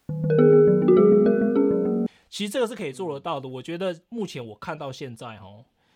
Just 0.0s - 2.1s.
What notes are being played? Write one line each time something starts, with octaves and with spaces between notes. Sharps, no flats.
D#3
D#3
A#4
B3 G#4
B3
F#3
B3
F#4
G#3 G#4
G#3
G#3 A#4
G#3
C#4 G#4
F#3
A#3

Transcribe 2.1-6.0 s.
其实这个是可以做得到的。我觉得目前我看到现在哈，